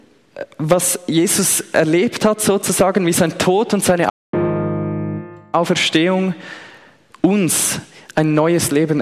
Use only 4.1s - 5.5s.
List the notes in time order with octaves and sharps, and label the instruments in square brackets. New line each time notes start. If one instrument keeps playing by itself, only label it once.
[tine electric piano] G#2 D#3 G#3 D#4 [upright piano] F3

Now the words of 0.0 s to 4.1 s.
was Jesus erlebt hat, sozusagen, wie sein Tod und seine